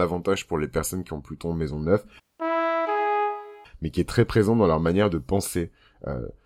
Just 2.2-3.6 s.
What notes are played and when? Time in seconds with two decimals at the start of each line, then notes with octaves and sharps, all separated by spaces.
2.41 E4
2.88 G#4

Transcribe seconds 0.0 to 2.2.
avantage pour les personnes qui ont Pluton en maison neuve,